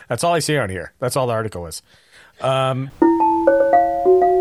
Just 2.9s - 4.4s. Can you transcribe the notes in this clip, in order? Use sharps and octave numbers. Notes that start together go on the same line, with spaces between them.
E4
A5
C#5
C#5
F5
F#4
F5